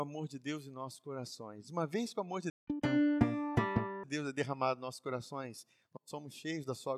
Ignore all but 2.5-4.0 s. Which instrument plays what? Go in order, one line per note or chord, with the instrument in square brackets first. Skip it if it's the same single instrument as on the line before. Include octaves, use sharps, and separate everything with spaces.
[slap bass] D4
[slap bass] C3 C4 [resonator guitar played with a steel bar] D4
[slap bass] A#2 A#3 [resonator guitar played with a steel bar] D4
[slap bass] A2 A3 [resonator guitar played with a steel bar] G3
[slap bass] A2 A3